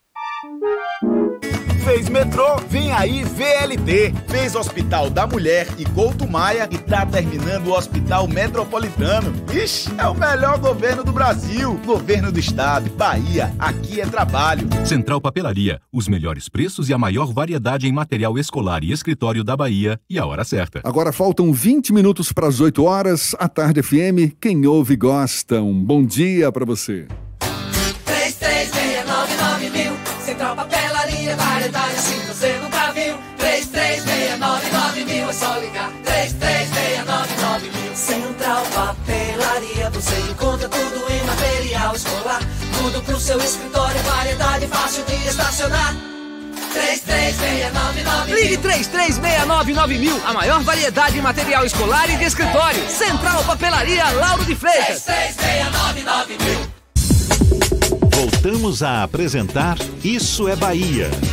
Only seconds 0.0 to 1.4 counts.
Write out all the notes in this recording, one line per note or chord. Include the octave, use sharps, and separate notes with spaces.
A5 A#5 D6
D4
G#4 G5 G#5 A#5 D#6 F6
F5 G5 D6 G6
G#3 A#3 D4 E4 F4 G#4
B4